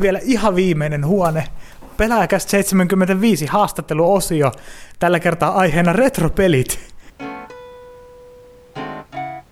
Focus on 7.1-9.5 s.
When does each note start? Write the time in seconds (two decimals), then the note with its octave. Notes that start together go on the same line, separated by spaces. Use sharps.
7.19 F3 A3 B3 C#4
7.50 B4
8.75 D#3 G#3 A3 C4 D4 F#4
9.12 C#3 E4 F#5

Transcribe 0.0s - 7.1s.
vielä ihan viimeinen huone. Pelaajakäst 75 haastatteluosio. Tällä kertaa aiheena retropelit.